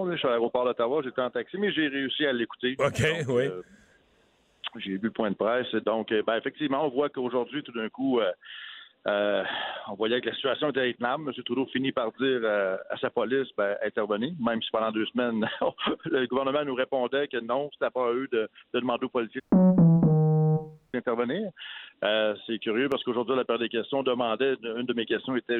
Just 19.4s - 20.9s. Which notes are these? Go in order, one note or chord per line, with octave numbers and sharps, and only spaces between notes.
F#3
E3
D#3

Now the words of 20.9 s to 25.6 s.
d'intervenir. Euh, c'est curieux parce qu'aujourd'hui, la période des questions demandait, une de mes questions était